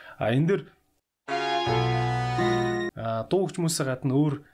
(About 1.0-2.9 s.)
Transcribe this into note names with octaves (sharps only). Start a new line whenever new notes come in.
C#3 F4 F#4 F5 G#5
B1 B3 A4
G#3 F4 A#6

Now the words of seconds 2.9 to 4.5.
дуу хөгжмөөсөө гадна өөр